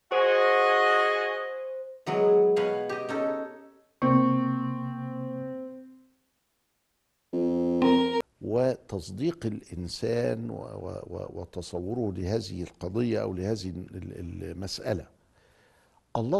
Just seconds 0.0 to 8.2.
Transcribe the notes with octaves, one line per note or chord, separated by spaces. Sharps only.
F#4 G#4 C5 D#5 G#5
E3 F#3 G#3 B3
B2 B4 C#5 F5 G#5
G4 D#5
C#4 D#4 A4
C3 A#3 C4 C#6
F2
C4 A#4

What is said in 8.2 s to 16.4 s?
وتصديق الإنسان وتصوره لهذه القضية أو لهذه ال- المسألة. الله